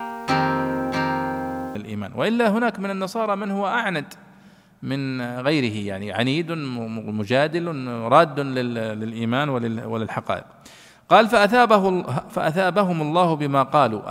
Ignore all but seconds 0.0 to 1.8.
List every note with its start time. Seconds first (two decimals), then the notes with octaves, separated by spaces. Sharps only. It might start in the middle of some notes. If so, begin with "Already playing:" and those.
Already playing: A#3 G4 A#4
0.28 F2 D#3 C4 G4 A#4
0.92 F2 D#3 C4 G4 A#4